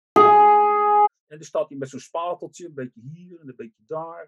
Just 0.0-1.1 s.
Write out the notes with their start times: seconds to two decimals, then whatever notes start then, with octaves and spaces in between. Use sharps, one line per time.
0.16 G#4